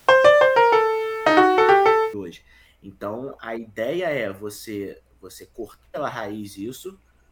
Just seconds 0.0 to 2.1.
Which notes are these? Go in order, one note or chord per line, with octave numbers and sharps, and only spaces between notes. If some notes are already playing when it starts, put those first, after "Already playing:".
C5
D5
C5
A#4
A4
D#4
F#4
A4
G4
A4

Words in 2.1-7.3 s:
hoje. Então, a ideia é você você cortar pela raiz isso